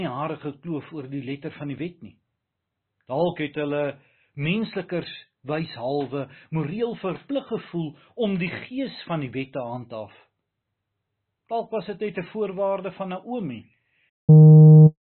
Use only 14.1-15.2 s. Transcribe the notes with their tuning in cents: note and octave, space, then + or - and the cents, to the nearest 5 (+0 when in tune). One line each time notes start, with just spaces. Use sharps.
D#3 -10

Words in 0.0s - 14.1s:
nie hare gekloof oor die letter van die wet nie. Dalk het hulle menslikers wyshalwe moreel verplig gevoel om die gees van die wet te handhaaf. Dalk was dit net 'n voorwaarde van Naomi